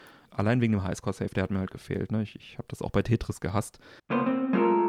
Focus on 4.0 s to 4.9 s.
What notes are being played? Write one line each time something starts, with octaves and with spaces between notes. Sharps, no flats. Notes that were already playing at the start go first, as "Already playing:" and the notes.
C#2 A#3 B3 C5
C4
G#3 A3 F4 A4 A#4